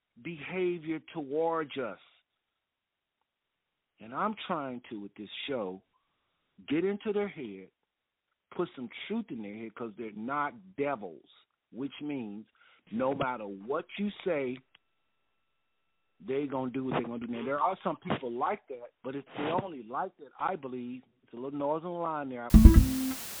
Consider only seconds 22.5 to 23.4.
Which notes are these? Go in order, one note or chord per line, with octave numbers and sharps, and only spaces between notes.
A3
E4
C4